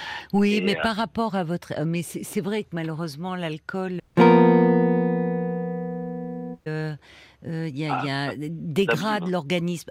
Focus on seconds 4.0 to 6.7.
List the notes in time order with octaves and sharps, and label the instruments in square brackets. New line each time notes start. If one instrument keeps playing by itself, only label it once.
[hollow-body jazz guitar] F3 A#3 B3 A#4